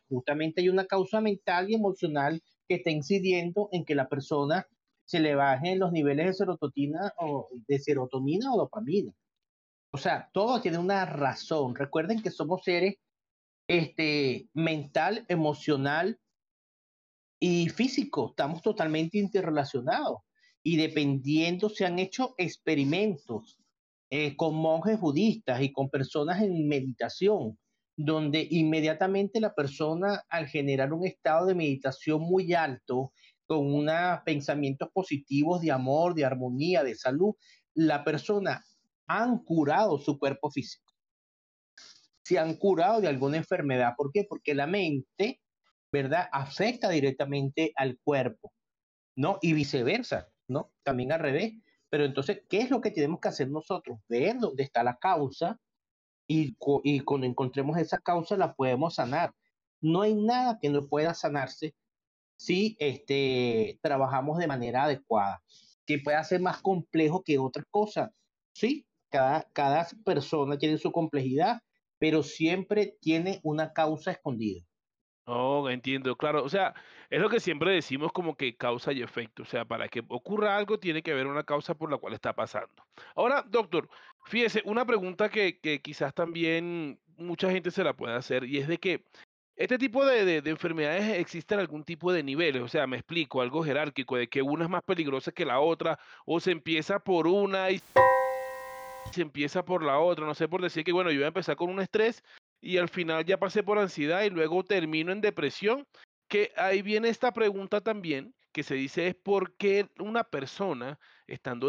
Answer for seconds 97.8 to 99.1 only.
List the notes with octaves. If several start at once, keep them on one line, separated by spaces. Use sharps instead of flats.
C5 G5 B5 A#6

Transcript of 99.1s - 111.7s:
se empieza por la otra, no sé, por decir que, bueno, yo voy a empezar con un estrés y al final ya pasé por ansiedad y luego termino en depresión, que ahí viene esta pregunta también, que se dice es por qué una persona, estando